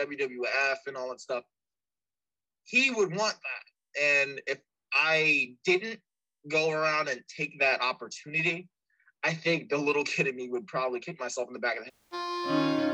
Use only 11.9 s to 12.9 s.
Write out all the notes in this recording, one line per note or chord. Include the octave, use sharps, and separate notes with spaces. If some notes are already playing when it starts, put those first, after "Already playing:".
F4
D#3 C#4 D#4